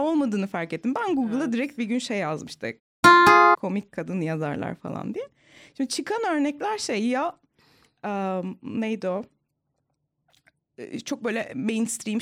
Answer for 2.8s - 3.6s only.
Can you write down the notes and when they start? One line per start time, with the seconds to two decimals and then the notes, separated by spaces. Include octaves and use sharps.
3.04 F4
3.26 G#4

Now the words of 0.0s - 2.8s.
olmadığını fark ettim. Ben Google'a evet. direkt bir gün şey yazmıştı.